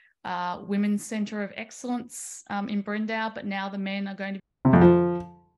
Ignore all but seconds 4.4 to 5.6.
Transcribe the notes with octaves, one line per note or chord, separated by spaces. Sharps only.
C3
F2
F3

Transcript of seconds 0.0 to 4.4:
uh, women's centre of excellence um, in Brendale, but now the men are going to